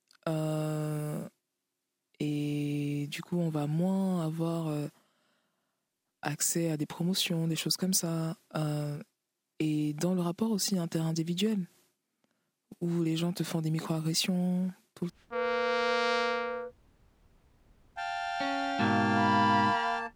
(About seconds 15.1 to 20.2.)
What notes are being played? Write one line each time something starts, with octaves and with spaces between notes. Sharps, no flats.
A#3 B4
F5 G5 A5
C#4
G#2 B2 A#3 A5
B5